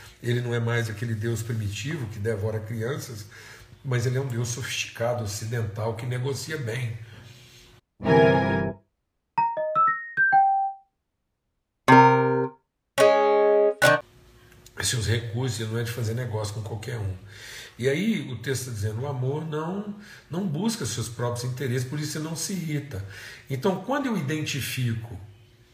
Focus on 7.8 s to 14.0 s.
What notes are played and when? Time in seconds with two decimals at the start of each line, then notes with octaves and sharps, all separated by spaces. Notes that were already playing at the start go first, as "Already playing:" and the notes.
8.02 G1 C3 E3 A#4 G#5
9.38 A#5
9.57 D#5
9.76 E6
9.87 A#6
10.17 G6
10.32 G5
11.88 C3 A#4
12.98 G#3 C#4
13.82 D#3 C#4 D4 F#5